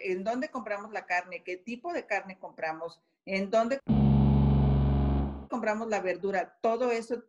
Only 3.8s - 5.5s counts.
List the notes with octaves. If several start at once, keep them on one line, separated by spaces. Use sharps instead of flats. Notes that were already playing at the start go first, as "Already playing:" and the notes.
C#2 C#3 G#3 A#3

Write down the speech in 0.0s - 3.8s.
en dónde compramos la carne, qué tipo de carne compramos, en dónde